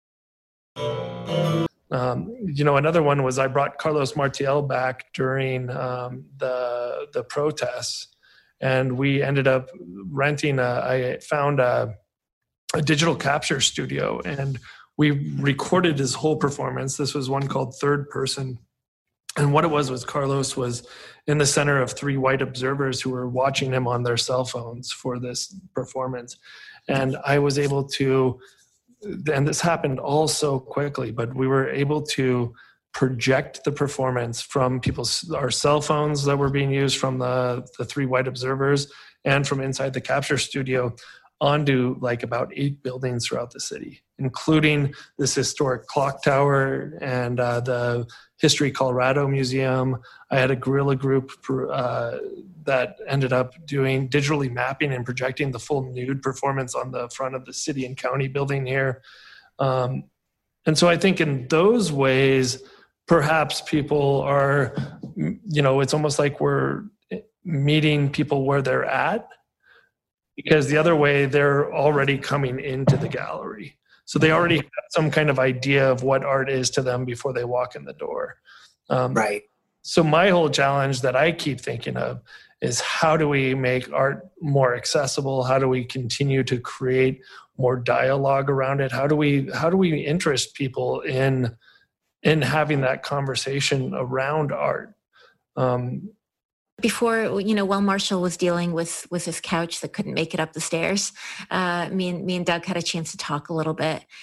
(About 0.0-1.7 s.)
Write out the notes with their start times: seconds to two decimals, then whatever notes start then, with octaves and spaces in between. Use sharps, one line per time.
0.76 B2 D3
0.90 A#1
1.26 G2 D#3 F3
1.43 A2 B4 D5 E5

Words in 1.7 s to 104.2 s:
um, you know, another one was I brought Carlos martiel back during um, the the protests, and we ended up renting. A, I found a, a digital capture studio, and we recorded his whole performance. This was one called Third Person, and what it was was Carlos was in the center of three white observers who were watching him on their cell phones for this performance, and I was able to and this happened all so quickly, but we were able to project the performance from people's our cell phones that were being used from the the three white observers and from inside the capture studio onto like about eight buildings throughout the city, including this historic clock tower and uh, the History Colorado Museum. I had a guerrilla group uh, that ended up doing digitally mapping and projecting the full nude performance on the front of the city and county building here. Um, and so I think in those ways, perhaps people are, you know, it's almost like we're meeting people where they're at because the other way they're already coming into the gallery. So they already have some kind of idea of what art is to them before they walk in the door. Um, right. so my whole challenge that i keep thinking of is how do we make art more accessible? How do we continue to create more dialogue around it? How do we how do we interest people in in having that conversation around art. Um, before you know while marshall was dealing with with his couch that couldn't make it up the stairs uh, me and me and doug had a chance to talk a little bit